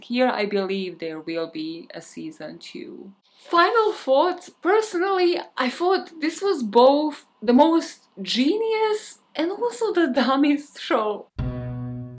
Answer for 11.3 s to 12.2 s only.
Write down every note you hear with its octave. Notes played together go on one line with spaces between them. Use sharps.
B2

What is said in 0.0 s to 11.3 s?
here I believe there will be a season two. Final thoughts personally, I thought this was both the most genius and also the dumbest show